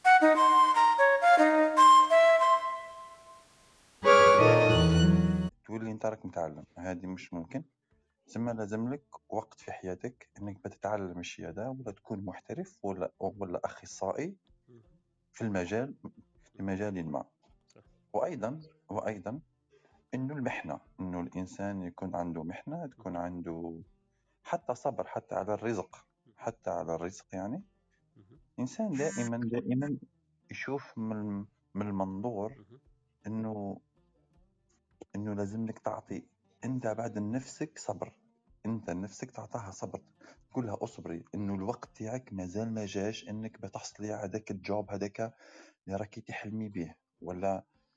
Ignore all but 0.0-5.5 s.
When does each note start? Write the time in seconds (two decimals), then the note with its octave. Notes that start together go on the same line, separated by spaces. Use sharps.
0.05 F#5
0.21 D#4
0.36 C6
0.75 A#5
0.98 C#5
1.21 F5
1.39 D#4
1.77 C6
2.10 E5
2.40 C6
4.03 G#4 B4 C#5 D6 F6
4.38 A#2 D#3 A4 D#5
4.71 E2 F#6
5.01 F#3